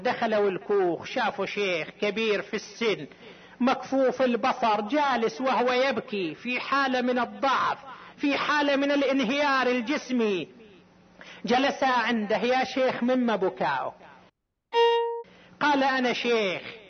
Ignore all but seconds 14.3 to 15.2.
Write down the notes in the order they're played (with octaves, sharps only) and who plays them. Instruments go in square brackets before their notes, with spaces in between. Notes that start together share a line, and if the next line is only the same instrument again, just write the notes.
[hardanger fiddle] A#4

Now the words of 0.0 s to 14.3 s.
دخلوا الكوخ شافوا شيخ كبير في السن مكفوف البصر جالس وهو يبكي في حالة من الضعف في حالة من الانهيار الجسمي. جلسا عنده يا شيخ مما بكاؤك؟